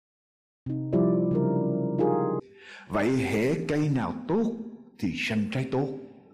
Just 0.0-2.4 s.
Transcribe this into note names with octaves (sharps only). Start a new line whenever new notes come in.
C3 D#4
F3 G3 E4 C5 D5
C#3 F#3 G3 D4 A#4
D#4 F4 G4 G#4 A#4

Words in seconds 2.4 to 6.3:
Vậy hễ cây nào tốt thì sanh trái tốt